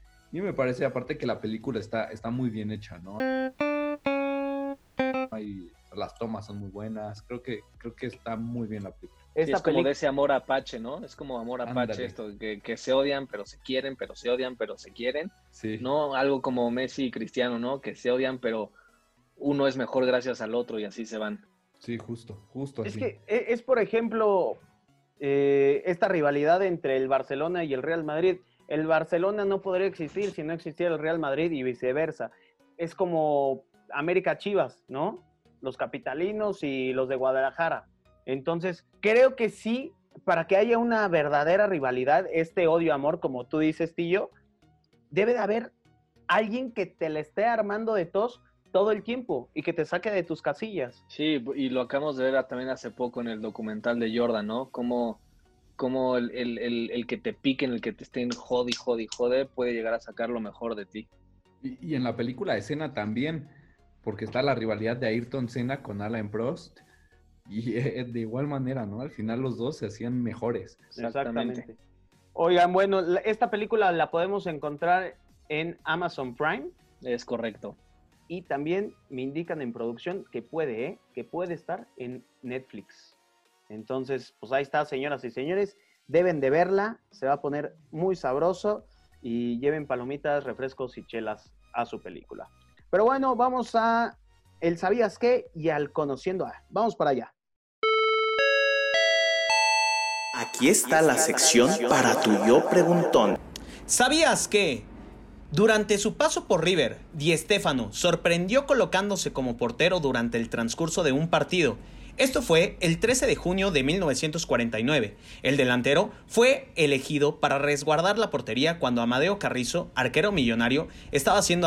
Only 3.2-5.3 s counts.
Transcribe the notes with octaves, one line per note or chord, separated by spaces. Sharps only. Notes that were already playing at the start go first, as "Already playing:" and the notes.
Already playing: C4
D4
C#4
C4
C4